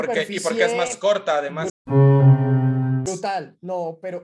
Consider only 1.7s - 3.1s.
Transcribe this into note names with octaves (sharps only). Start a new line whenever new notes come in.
C#3
C3